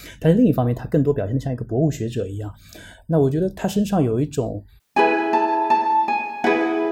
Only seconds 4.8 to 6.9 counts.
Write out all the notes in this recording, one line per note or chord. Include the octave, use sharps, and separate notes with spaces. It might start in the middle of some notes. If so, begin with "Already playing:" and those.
E4 G#4 B4 G#5
A5
A5
G#5
E4 G#4 B4 F#5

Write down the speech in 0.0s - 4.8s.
但是另一方面，他更多表现的像一个博物学者一样。那我觉得他身上有一种